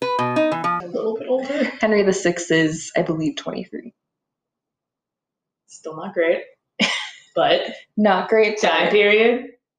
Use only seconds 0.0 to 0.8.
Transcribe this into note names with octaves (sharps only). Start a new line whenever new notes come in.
B4
B2
D#4
E3
F3